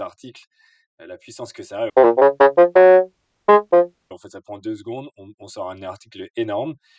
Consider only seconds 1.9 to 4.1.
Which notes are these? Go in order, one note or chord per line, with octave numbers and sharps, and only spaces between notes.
C3
A#2
C3
C#3
C#3
F3
F#3
G#3
F3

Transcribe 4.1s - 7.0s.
En fait, ça prend deux secondes, on, sort un article énorme